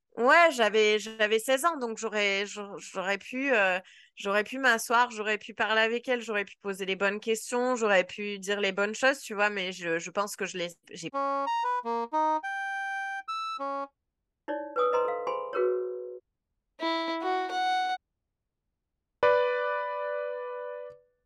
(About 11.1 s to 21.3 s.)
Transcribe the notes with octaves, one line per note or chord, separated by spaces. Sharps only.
C#4
A#5
B4
A#3
D#4
G5
E6
C#4
D#4 E4 C#5 D5
B4 C#5 G#5 D#6 E6
B4 C5 D#5 G#5 A#5 C6
A4 F5
G#4 C5 G#5 B5 C6
F#4 G#4 A#4 B4 C#5
E4
F#4
F#5
B4 D5